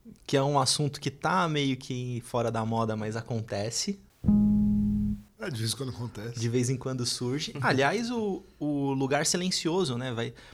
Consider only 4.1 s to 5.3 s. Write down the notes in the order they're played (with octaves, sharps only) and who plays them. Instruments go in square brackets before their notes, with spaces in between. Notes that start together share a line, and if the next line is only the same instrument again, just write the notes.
[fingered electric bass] D1 A1 G#3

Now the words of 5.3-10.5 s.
É, de vez em quando acontece. De vez em quando surge. Aliás, o, o Lugar Silencioso, né? Vai,